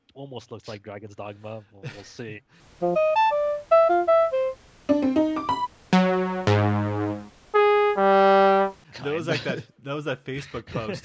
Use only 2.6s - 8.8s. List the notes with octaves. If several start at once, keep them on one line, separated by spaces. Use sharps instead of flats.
F3
D#5
A5
D5
E5
F4
E5
C5
D4
C4
D#4
D6
B5
F#3
G#2
G#4
G3